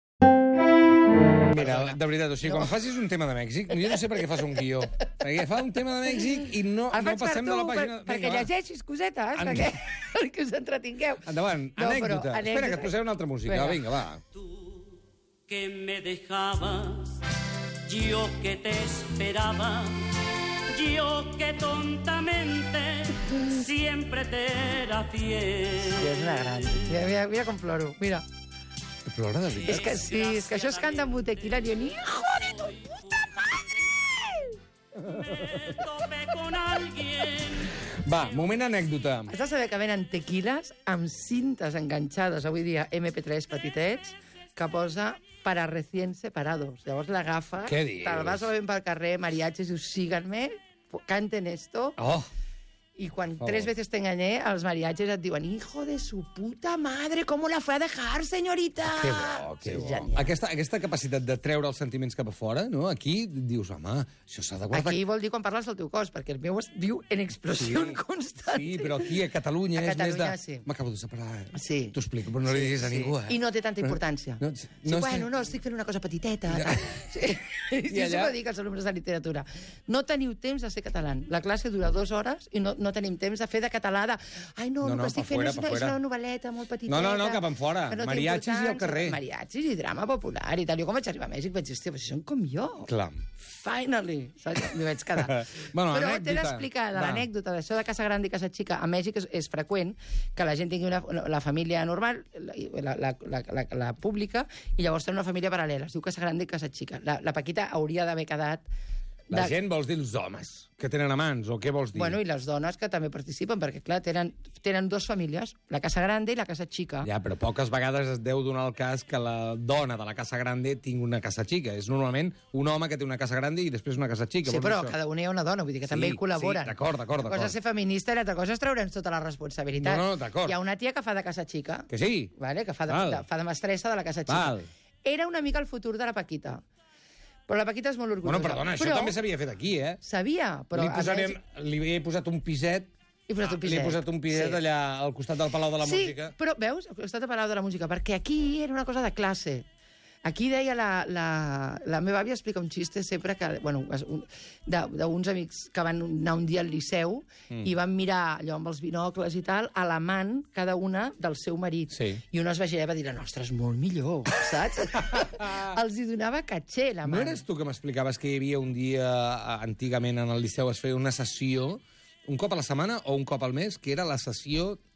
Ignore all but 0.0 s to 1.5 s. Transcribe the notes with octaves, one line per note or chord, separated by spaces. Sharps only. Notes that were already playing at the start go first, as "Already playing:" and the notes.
C4
E4
F#2 D#3 A3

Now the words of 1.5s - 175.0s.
Mira, perdona. de veritat, o sigui, No. quan facis un tema de Mèxic, jo no sé per què fas un guió. Perquè fa un tema de Mèxic i no, El no passem tu, de la pàgina... per, perquè va. llegeixis cosetes, En- perquè, perquè us entretingueu. Endavant, No, però anècdota. Espera, que et posaré una altra música. Vinga. Vinga, va. que me dejabas, yo que te esperaba, yo que tontamente siempre te era Sí, fiel. és una gran. Mira, mira, mira com ploro, mira. Plora de veritat. És que sí, és que això es canta amb un tequila i un hijo de tu puta madre! Me topé con alguien Va, moment anècdota. Has de saber que venen tequiles amb cintes enganxades, avui dia MP3 petitets, que posa para recién separados. Llavors dius? te'l vas veient pel carrer, mariachis, i dius, síganme, canten esto, Oh, y cuando favor. tres veces te engañé, els mariachis et diuen, hijo de su puta madre, ¿cómo la fue a dejar, señorita? que bo, que bo. genial. Aquesta, aquesta capacitat de treure els sentiments cap a fora, no? Aquí dius, home, això s'ha de guardar... Aquí vol dir quan parles del teu cos, perquè el meu es viu en explosió Sí, constant. Sí, però aquí a Catalunya A és més Catalunya, de... sí. M'acabo de separar. Sí. T'ho explico, però no li diguis a ningú, eh? I no té tanta importància. No, No, sí, sí, no bueno, no, estic fent una cosa petiteta. Ja. Sí. I I això allà? ho dic als alumnes de literatura. No teniu temps de ser català. La classe dura dues hores i no, no tenim temps de fer de català de... Ai, no, No, el no, que estic fent fora, és una, és una novel·leta molt petiteta. No, no, no, cap enfora. té Mariachis i al carrer. Mariachis i drama popular i tal. Jo quan vaig arribar a Mèxic vaig dir, hòstia, però si són com jo. Clar. Finally! Saps? M'hi vaig quedar. Bueno, Però anècdota. t'he d'explicar l'anècdota d'això de casa gran i casa xica. A Mèxic és, és freqüent que la gent tingui una, la família normal, la, la, la, la, la pública, i llavors tenen una família paral·lela. Es diu casa gran i casa xica. La, la Paquita hauria d'haver quedat La De- gent vols dir els homes, que tenen amants, o què vols dir? Bueno, i les dones que també participen, perquè, clar, tenen, tenen dues famílies, la Casa Grande i la Casa Chica. Ja, però poques vegades es deu donar el cas que la dona de la casa grande tingui una casa xica. És normalment un home que té una casa grande i després una casa xica. Sí, però això? cada una hi ha una dona, vull dir que Sí, també hi col·laboren. sí, d'acord, d'acord, Una cosa és ser feminista i l'altra cosa és treure'ns tota la responsabilitat. No, no, d'acord. Hi ha una tia que fa de casa xica, Que sí? vale? que fa de, Val. de, fa de mestressa de la casa xica. Val. Era una mica el futur de la Paquita. Però la Paquita és molt orgullosa. Bueno, perdona, això però... també s'havia fet aquí, eh? Sabia, però... li, posarem, més- li he posat un piset... Li he posat un Li piset. he posat un piset Sí. allà al costat del Palau de la sí, Música. però veus, al costat de Palau de la Música, perquè aquí era una cosa de classe. Aquí deia la, la, la meva àvia explica un xiste sempre que, bueno, d'uns amics que van anar un dia al Liceu mm. i van mirar allò amb els binocles i tal, a l'amant, cada una del seu marit. Sí. I una es va girar i va dir, la nostra és molt millor, saps? Els hi donava caché, No l'amant. eres tu que m'explicaves que hi havia un dia, antigament, en el Liceu, es feia una sessió, un cop a la setmana o un cop al mes, que era la sessió